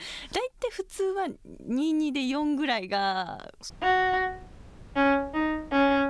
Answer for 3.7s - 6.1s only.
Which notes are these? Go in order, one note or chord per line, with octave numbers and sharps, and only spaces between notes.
F#4
C#4
D#4
C#4